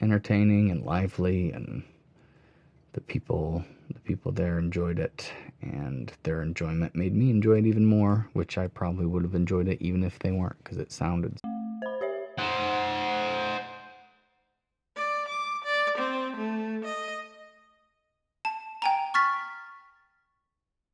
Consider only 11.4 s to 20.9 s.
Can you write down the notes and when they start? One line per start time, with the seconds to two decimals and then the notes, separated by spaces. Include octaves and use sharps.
11.44 A3
11.82 C5 B5
12.01 G4 C#5 E5
12.39 C5 F#5
14.97 D5
15.29 D6
15.65 D5
15.99 C4
16.37 A3
16.85 D#5
18.45 A5
18.82 G5 G#5 A#5
19.14 C#6 F6 A6 B6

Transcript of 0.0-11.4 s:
entertaining and lively and the people the people there enjoyed it and their enjoyment made me enjoy it even more which i probably would have enjoyed it even if they weren't because it sounded